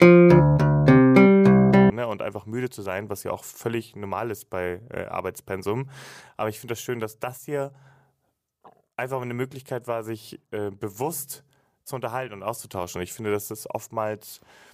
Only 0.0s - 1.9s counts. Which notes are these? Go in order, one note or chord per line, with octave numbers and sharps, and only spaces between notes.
F3
D2
D2
C3
G3
C2
G3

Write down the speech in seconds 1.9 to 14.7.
ne, und einfach müde zu sein, was ja auch völlig normal ist bei äh, Arbeitspensum. Aber ich finde das schön, dass das hier einfach eine Möglichkeit war, sich äh, bewusst zu unterhalten und auszutauschen. Und ich finde, dass das oftmals